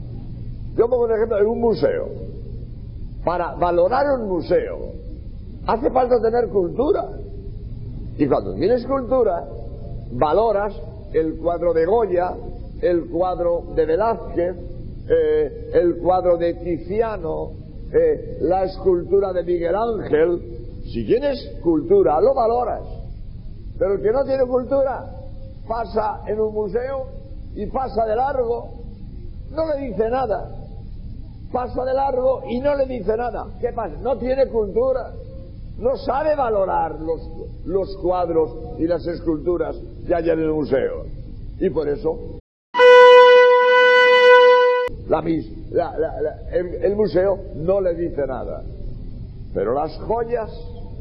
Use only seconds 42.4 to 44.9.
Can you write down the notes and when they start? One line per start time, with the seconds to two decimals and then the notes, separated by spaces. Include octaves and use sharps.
42.77 B4
43.65 B4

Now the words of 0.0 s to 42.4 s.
Yo pongo un ejemplo en un museo. Para valorar un museo hace falta tener cultura. Y cuando tienes cultura, valoras el cuadro de Goya, el cuadro de Velázquez, eh, el cuadro de Tiziano, eh, la escultura de Miguel Ángel. Si tienes cultura, lo valoras. Pero el que no tiene cultura pasa en un museo y pasa de largo, no le dice nada. Pasa de largo y no le dice nada. ¿Qué pasa? No tiene cultura. No sabe valorar los, los cuadros y las esculturas que hay en el museo. Y por eso